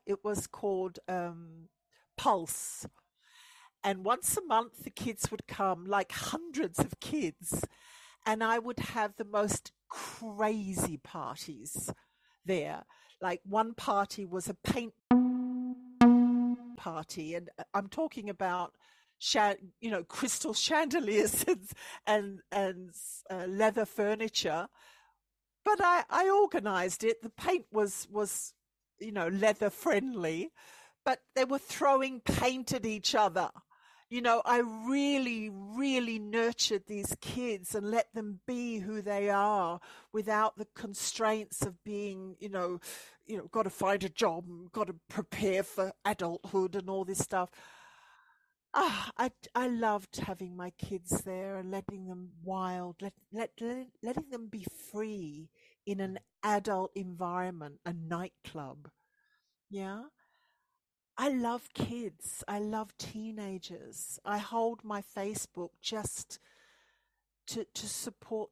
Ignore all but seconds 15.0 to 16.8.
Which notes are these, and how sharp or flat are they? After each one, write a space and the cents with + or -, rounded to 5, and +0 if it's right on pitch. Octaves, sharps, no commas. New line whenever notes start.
B3 +25
B3 -30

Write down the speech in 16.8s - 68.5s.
party, and uh, I'm talking about, you know, crystal chandeliers and and, and uh, leather furniture. But I, I organized it. The paint was was, you know, leather friendly, but they were throwing paint at each other. You know, I really, really nurtured these kids and let them be who they are without the constraints of being, you know, you know, got to find a job, got to prepare for adulthood and all this stuff. Ah, I, I loved having my kids there and letting them wild, let, let, let, letting them be free in an adult environment, a nightclub. Yeah. I love kids. I love teenagers. I hold my Facebook just to, to support